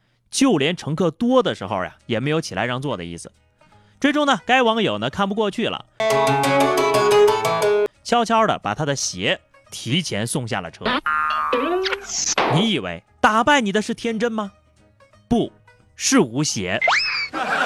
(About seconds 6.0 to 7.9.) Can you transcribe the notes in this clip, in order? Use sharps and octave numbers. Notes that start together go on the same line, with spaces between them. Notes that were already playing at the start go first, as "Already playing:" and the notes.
Already playing: A3
C#3
C#3
F#3 C#4
A3 D4
C#3 E4
G#3 F#4
A2 G#4
A2 A4
E3
G#3